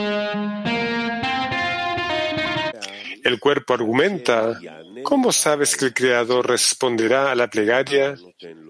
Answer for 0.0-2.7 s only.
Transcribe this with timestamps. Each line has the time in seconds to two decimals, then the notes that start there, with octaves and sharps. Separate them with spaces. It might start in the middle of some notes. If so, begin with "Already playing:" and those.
Already playing: G#3
0.66 A#3
1.23 C4
1.52 F4
1.98 F4
2.09 D#4
2.37 D#4
2.46 F4
2.57 D#4